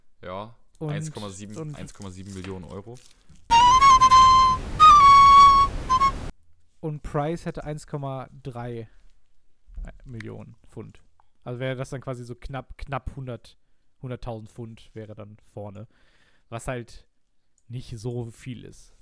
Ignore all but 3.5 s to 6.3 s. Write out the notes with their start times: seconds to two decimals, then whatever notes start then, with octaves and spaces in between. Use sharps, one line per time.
3.51 A#5
3.61 B5
3.71 C6
3.80 C#6
3.90 C6
4.00 C6
4.11 C6
4.80 D#6
4.90 D6
5.00 C#6
5.90 C6
6.00 C#6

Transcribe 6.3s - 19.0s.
und Price hätte 1,3 Millionen Pfund. Also wäre das dann quasi so knapp, knapp 100 100.000 Pfund wäre dann vorne. Was halt nicht so viel ist.